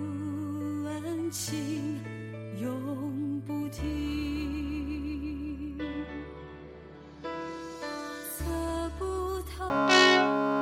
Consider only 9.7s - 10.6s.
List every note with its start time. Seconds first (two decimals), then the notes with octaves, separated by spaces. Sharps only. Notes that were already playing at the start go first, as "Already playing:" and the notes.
Already playing: C#3 G#3 C#4
9.89 F#4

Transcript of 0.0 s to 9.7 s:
恩情